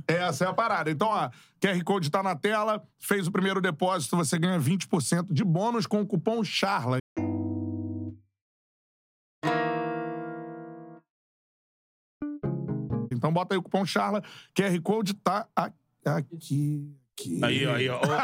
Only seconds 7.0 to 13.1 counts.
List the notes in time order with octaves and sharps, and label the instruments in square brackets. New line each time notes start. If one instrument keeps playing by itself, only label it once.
[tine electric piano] G2 B3 D#4 E4
[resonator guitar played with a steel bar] D#3 E3 A#3
[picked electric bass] D4
C#3 E3 F3 G#3
C3 D#3 G#3
A#2 C#3 G#3 A#3